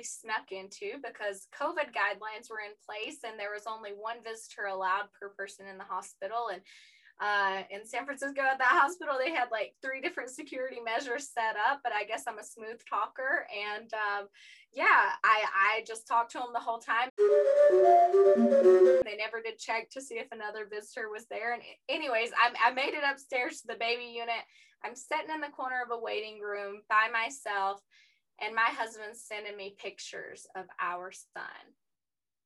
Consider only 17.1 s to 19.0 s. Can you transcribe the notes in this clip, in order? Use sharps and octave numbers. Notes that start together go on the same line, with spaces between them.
G#4
D5
C#5
D5
F#4
F5
G4
D5
A#3
C#5
F#4
C5